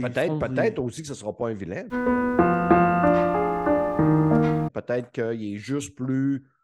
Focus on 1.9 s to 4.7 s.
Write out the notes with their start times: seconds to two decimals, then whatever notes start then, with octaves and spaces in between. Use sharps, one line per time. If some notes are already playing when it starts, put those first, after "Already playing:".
Already playing: B3
2.06 B3
2.39 F3
2.71 F3
3.03 D4
3.34 G#4
3.66 D4
3.99 D#3
4.31 A#3